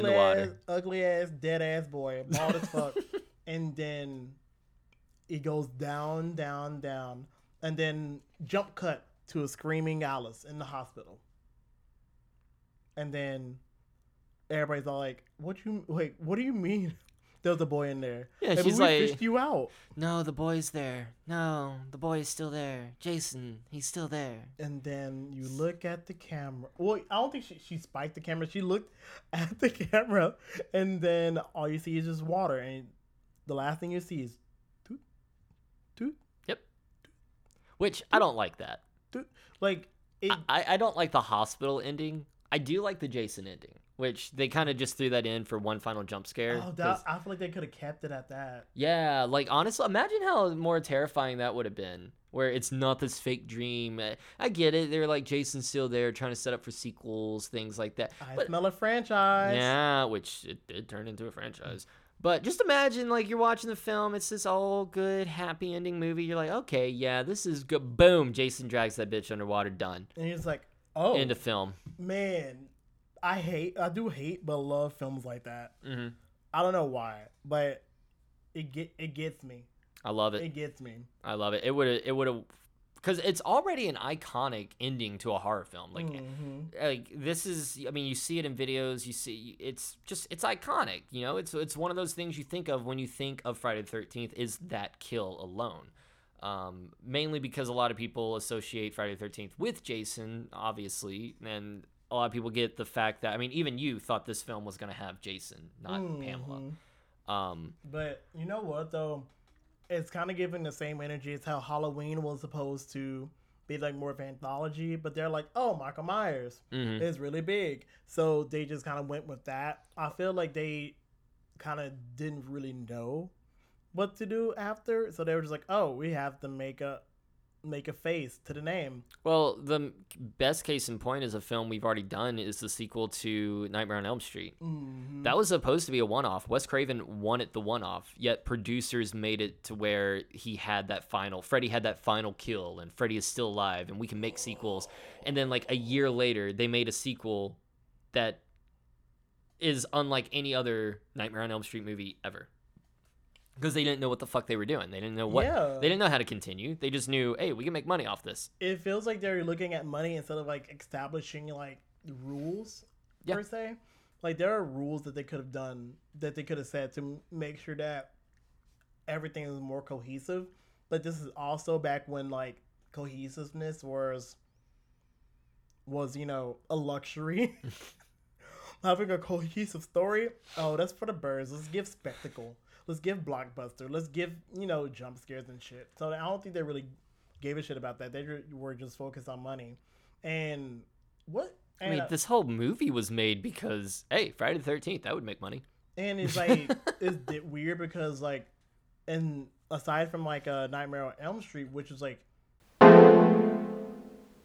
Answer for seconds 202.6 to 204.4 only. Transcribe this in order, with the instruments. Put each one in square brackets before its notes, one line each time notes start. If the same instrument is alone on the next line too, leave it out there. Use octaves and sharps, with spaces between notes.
[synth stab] F3 G#3 A3 B3 C4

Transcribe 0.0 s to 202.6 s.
in the water. ass- ugly ass, dead ass boy, bald as fuck. and then it goes down, down, down, and then jump cut to a screaming Alice in the hospital. And then everybody's all like, "What you wait? What do you mean?" There's a boy in there. Yeah, "Hey, but she's we like- fished you out. No, the boy's there. No, the boy is still there. Jason, he's still there. And then you look at the camera. Well, I don't think she, she spiked the camera. She looked at the camera, and then all you see is just water. And the last thing you see is toot, toot, Yep. Which I don't like that. toot. Like, it, I, I don't like the hospital ending. I do like the Jason ending, which they kind of just threw that in for one final jump scare. oh, that, I feel like they could have kept it at that. yeah, like honestly, imagine how more terrifying that would have been. Where it's not this fake dream. I get it. They're like Jason's still there, trying to set up for sequels, things like that. I But smell a franchise. Yeah, which it did turn into a franchise. But just imagine, like, you're watching the film. It's this all good, happy ending movie. You're like, okay, yeah, this is good. Boom, Jason drags that bitch underwater. Done. And he's like, oh, End of film. man, I hate, I do hate, but love films like that. Mhm. I don't know why, but it get it gets me. I love It it. gets me. I love it. It would have. It would have. Because it's already an iconic ending to a horror film. Like, like this is. I mean, you see it in videos. You see, it's just it's iconic. You know, it's it's one of those things you think of when you think of Friday the Thirteenth. Is that kill alone? Um, mainly because a lot of people associate Friday the Thirteenth with Jason, obviously, and a lot of people get the fact that I mean, even you thought this film was gonna have Jason, not Pamela. Um, But you know what though? It's kind of giving the same energy as how Halloween was supposed to be like more of an anthology, but they're like, oh, Michael Myers is really big, so they just kind of went with that. I feel like they kind of didn't really know what to do after, so they were just like, oh, we have to make a make a face to the name. Well, the best case in point is a film we've already done is the sequel to Nightmare on Elm Street. Mm-hmm. That was supposed to be a one-off. Wes Craven wanted the one-off, yet producers made it to where he had that final. Freddy had that final kill, and Freddy is still alive, and we can make sequels. And then, like a year later, they made a sequel that is unlike any other Nightmare on Elm Street movie ever. Because they didn't know what the fuck they were doing. They didn't know what. Yeah. They didn't know how to continue. They just knew, hey, we can make money off this. It feels like they're looking at money instead of like establishing like rules Yeah. per se. Like there are rules that they could have done that they could have said to make sure that everything is more cohesive. But this is also back when like cohesiveness was was you know a luxury. Having a cohesive story, oh, that's for the birds. Let's give spectacle. Let's give blockbuster. Let's give you know jump scares and shit. So I don't think they really gave a shit about that. They were just focused on money. And what? I mean, uh, this whole movie was made because, hey, Friday the Thirteenth, that would make money. and it's like it's weird because like, and aside from like uh, Nightmare on Elm Street, which is like,